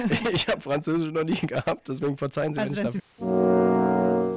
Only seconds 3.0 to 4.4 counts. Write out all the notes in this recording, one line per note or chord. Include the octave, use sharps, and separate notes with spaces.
B1 F#2 F#3 A#3